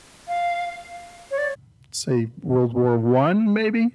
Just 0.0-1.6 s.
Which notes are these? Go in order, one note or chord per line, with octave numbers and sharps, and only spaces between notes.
F5
C#5
D5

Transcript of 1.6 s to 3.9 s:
say World War One, maybe.